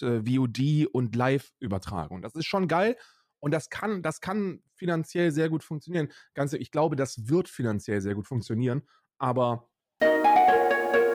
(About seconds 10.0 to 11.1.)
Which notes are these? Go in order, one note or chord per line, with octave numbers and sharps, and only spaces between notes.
D#4 F#4 A#4 D#5
G#5
F#5
F4 A#4 C#5
C#5
F4 A#4 C#5